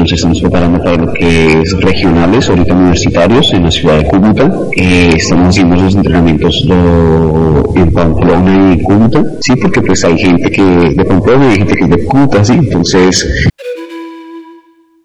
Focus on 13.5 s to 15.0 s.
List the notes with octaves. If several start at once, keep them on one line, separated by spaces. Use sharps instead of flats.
C#5
B4
E4
E4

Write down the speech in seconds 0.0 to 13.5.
nos estamos preparando para lo que es regionales, ahorita universitarios, en la ciudad de Cúcuta. Eh, estamos haciendo esos entrenamientos en Pamplona y Cúcuta, sí, porque pues hay gente que de Pamplona y hay gente que de Cúcuta, sí, entonces